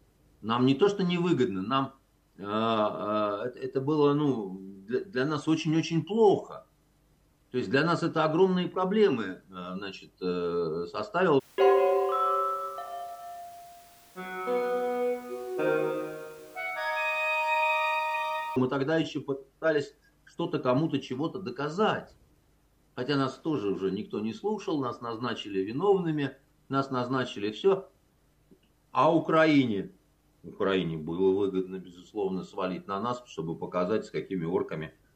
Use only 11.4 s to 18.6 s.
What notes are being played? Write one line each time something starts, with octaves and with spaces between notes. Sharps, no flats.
G4 C5 C#5 F#5 C6
D6 E6
F5
F#3
B3 B4
F#4
D#3 C5
E5 F#5
D#5 A#5 D6 G#6
D#7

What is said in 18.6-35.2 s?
Мы тогда еще пытались что-то кому-то чего-то доказать. Хотя нас тоже уже никто не слушал, нас назначили виновными, нас назначили все. А Украине? Украине было выгодно, безусловно, свалить на нас, чтобы показать, с какими орками